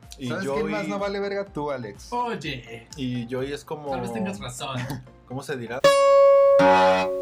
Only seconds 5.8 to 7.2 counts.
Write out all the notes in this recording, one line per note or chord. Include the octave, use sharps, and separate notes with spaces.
C#5
F#2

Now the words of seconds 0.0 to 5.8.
Y ¿Sabes quién Joey, más no vale verga tú, Alex? Oye, y Joey es como... tal vez tengas razón. ¿Cómo se dirá?